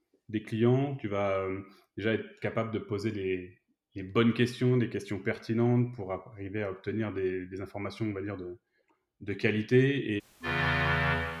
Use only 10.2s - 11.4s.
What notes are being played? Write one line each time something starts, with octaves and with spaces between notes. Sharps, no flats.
E2 C#3 E3 F4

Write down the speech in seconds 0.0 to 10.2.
des clients. Tu vas euh, déjà être capable de poser les, bonnes questions, des questions pertinentes pour arriver à obtenir des, informations, on va dire, de, qualité.